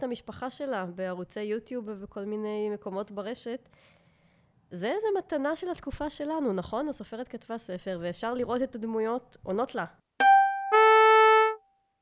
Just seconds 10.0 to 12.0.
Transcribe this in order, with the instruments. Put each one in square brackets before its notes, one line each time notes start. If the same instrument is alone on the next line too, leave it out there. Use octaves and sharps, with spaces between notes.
[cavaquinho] G5
[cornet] A4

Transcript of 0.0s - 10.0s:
המשפחה שלה בערוצי יוטיוב ובכל מיני מקומות ברשת. זה איזה מתנה של התקופה שלנו, נכון? הסופרת כתבה ספר, ואפשר לראות את הדמויות עונות לה